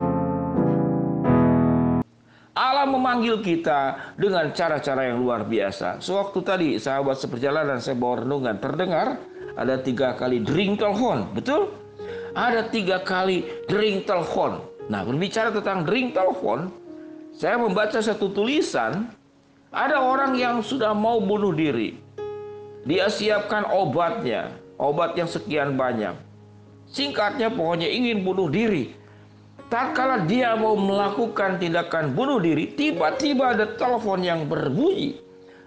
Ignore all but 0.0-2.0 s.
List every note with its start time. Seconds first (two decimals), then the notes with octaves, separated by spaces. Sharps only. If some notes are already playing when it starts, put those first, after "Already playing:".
Already playing: F2 C#3 F3 A3 C4
0.54 C#3 E3 G3 B3
1.24 E2 B2 G#3 B3 E4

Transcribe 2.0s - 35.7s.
Allah memanggil kita dengan cara-cara yang luar biasa. Sewaktu tadi sahabat seperjalanan saya bawa renungan terdengar ada tiga kali dering telepon, betul? Ada tiga kali dering telepon. Nah, berbicara tentang dering telepon, saya membaca satu tulisan, ada orang yang sudah mau bunuh diri. Dia siapkan obatnya, obat yang sekian banyak. Singkatnya pokoknya ingin bunuh diri. Tak kala dia mau melakukan tindakan bunuh diri, tiba-tiba ada telepon yang berbunyi